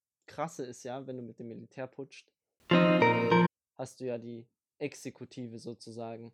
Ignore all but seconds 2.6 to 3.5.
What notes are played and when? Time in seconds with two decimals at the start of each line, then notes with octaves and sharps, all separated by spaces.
2.71 F3 C4 D#4
3.01 A#2 A#4
3.31 F3 A#4